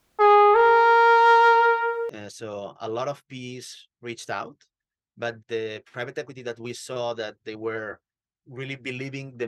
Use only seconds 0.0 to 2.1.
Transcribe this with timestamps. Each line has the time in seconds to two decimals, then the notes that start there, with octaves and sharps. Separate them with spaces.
0.20 G#4
0.55 A#4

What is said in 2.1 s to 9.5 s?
Uh, so a lot of PEs reached out, but the private equity that we saw that they were really believing the